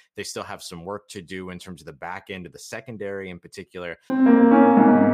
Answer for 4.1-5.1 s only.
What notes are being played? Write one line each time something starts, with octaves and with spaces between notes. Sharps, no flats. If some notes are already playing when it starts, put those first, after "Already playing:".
Already playing: C4
A#3
C#4
G#2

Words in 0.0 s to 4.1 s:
They still have some work to do in terms of the back end of the secondary in particular.